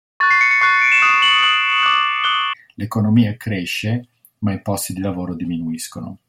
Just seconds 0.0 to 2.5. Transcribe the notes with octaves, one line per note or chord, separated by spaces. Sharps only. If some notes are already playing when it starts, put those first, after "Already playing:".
C#6 F#6 A6
C7
C#7
C#7
C#6 F#6 C7
D7
E7
D#6 F#6
F#7
D#6 F#6 F#7
D6 F#6
D6 F#6 G7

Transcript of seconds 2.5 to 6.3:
l'economia cresce ma i posti di lavoro diminuiscono.